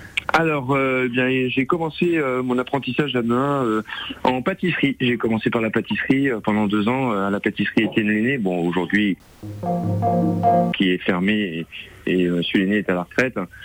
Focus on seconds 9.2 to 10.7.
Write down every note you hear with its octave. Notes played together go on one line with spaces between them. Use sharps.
G#2
F3 A#3
G#2
F3 A#3
G#2
F3 A#3